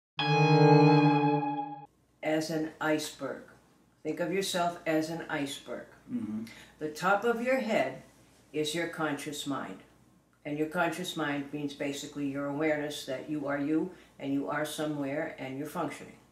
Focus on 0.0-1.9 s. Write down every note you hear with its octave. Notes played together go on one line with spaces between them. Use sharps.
D3 D#3 G#5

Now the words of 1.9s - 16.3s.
as an iceberg. Think of yourself as an iceberg. Mm-hmm. The top of your head is your conscious mind. And your conscious mind means basically your awareness that you are you and you are somewhere and you're functioning.